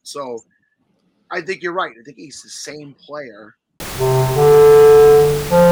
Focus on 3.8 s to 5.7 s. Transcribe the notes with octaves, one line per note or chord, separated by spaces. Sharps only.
C3
D3
F3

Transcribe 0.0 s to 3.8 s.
So I think you're right. I think he's the same player